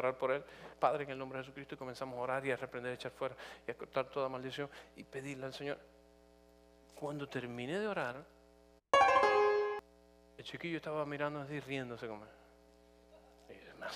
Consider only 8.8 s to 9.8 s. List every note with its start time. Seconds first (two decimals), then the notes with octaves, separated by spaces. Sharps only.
8.94 C#5
9.01 G5
9.08 C5
9.16 C6
9.23 G#4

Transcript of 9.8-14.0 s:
el chiquillo estaba mirando así, riéndose como. Más